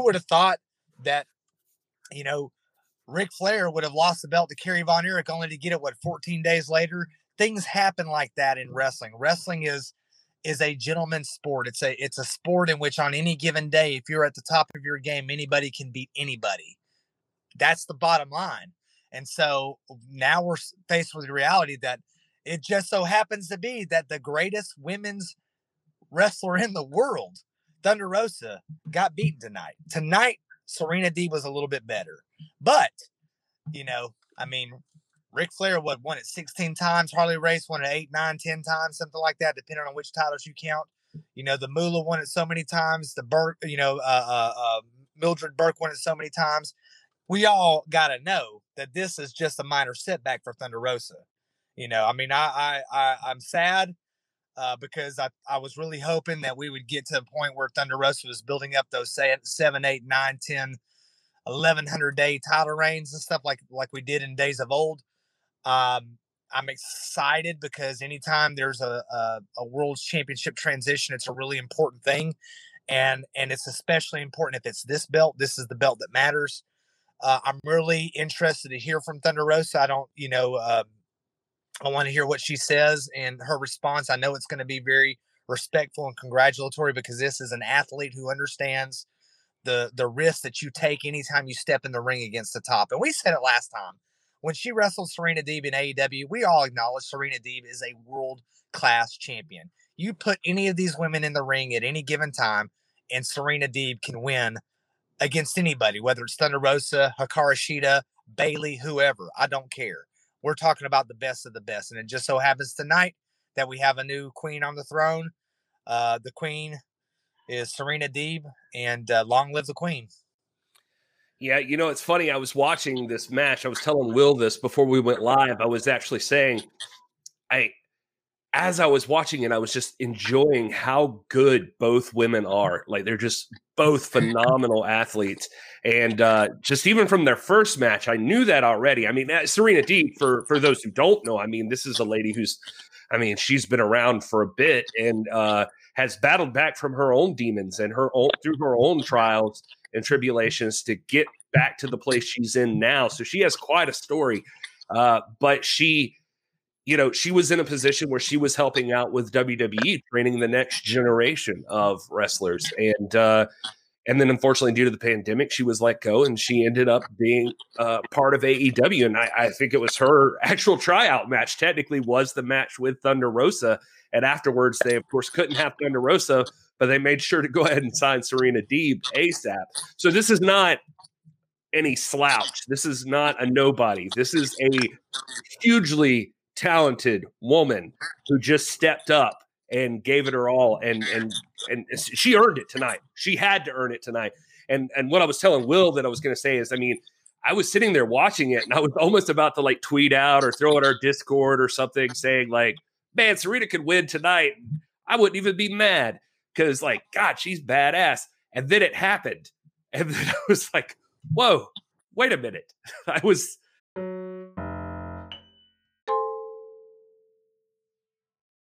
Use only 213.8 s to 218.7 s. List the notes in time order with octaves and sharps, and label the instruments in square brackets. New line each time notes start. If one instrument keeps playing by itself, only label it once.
[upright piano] F#3
F1
F#7
[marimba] A4 C5 G#5 C6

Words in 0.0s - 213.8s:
would have thought that, you know, Ric Flair would have lost the belt to Kerry Von Erich only to get it, what, 14 days later? Things happen like that in wrestling. Wrestling is is a gentleman's sport. It's a it's a sport in which on any given day, if you're at the top of your game, anybody can beat anybody. That's the bottom line. And so now we're faced with the reality that it just so happens to be that the greatest women's wrestler in the world Thunder Rosa got beaten tonight. Tonight, Serena Deeb was a little bit better. But, you know, I mean, Ric Flair what won it 16 times, Harley Race won it 8, 9, 10 times, something like that, depending on which titles you count. You know, the Moolah won it so many times, the Burke, you know, uh, uh, uh, Mildred Burke won it so many times. We all got to know that this is just a minor setback for Thunder Rosa. You know, I mean, I, I, I I'm sad uh, because I, I was really hoping that we would get to a point where Thunder Rosa was building up those say, 7, 8, 9, 10, 1100 day title reigns and stuff like like we did in days of old. Um, I'm excited because anytime there's a, a, a world's championship transition, it's a really important thing, and and it's especially important if it's this belt. This is the belt that matters. Uh, I'm really interested to hear from Thunder Rosa. I don't, you know, uh, I want to hear what she says and her response. I know it's going to be very respectful and congratulatory because this is an athlete who understands the the risk that you take anytime you step in the ring against the top. And we said it last time when she wrestled Serena Deeb in AEW. We all acknowledge Serena Deeb is a world class champion. You put any of these women in the ring at any given time, and Serena Deeb can win against anybody, whether it's Thunder Rosa, Hikaru Shida, Bayley, whoever. I don't care. We're talking about the best of the best. And it just so happens tonight that we have a new queen on the throne. Uh, the queen is Serena Deeb, and uh, long live the queen. Yeah, you know, it's funny. I was watching this match. I was telling Will this before we went live. I was actually saying, I, as I was watching it, I was just enjoying how good both women are. Like they're just both phenomenal athletes, and uh, just even from their first match, I knew that already. I mean, Serena Deeb. for for those who don't know, I mean, this is a lady who's, I mean, she's been around for a bit and uh, has battled back from her own demons and her own through her own trials and tribulations to get back to the place she's in now. So she has quite a story. Uh, but she, you know, she was in a position where she was helping out with WWE, training the next generation of wrestlers. And, uh, and then unfortunately, due to the pandemic, she was let go and she ended up being uh, part of AEW. And I, I, think it was her actual tryout match, technically, was the match with Thunder Rosa. And afterwards, they, of course, couldn't have Thunder Rosa but they made sure to go ahead and sign Serena Deeb ASAP. So this is not any slouch. This is not a nobody. This is a hugely talented woman who just stepped up and gave it her all and and and she earned it tonight. She had to earn it tonight. And and what I was telling Will that I was going to say is I mean I was sitting there watching it and I was almost about to like tweet out or throw it our Discord or something saying like man Serena could win tonight. I wouldn't even be mad because like God, she's badass. And then it happened, and then I was like, whoa, wait a minute. I was